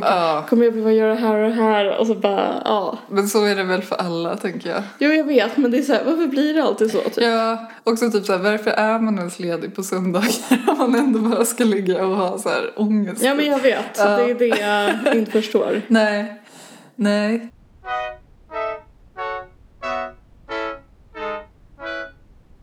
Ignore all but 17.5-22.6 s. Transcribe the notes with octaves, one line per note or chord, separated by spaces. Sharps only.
F#4 B4 D#5 F#5
D#4 A4 E5
F#4 A4 C#5 F#5
B3 F#4 C#5 E5
C#4 E4 A4 E5
G#3 D#4 A4
C#4 E4 B4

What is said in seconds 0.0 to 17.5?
Ja. kommer jag behöva göra det här och det här och så bara, ja. Men så är det väl för alla tänker jag. Jo jag vet men det är så här, varför blir det alltid så? Typ? Ja, också typ såhär, varför är man ens ledig på söndagar om man ändå bara ska ligga och ha så här ångest? Ja men jag vet, Ja. det är det jag inte förstår. Nej, nej,